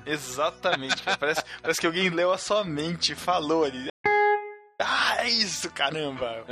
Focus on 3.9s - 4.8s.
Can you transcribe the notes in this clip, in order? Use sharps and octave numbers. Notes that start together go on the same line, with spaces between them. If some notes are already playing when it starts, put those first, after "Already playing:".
G#4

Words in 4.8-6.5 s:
Ah, é isso, caramba.